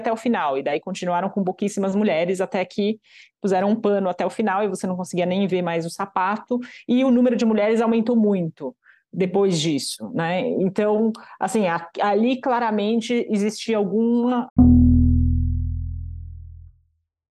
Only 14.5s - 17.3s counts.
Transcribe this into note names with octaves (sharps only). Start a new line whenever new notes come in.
E1 B3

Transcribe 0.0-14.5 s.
até o final, e daí continuaram com pouquíssimas mulheres até que puseram um pano até o final e você não conseguia nem ver mais o sapato, e o número de mulheres aumentou muito depois disso, né? Então, assim, a, ali claramente existia alguma,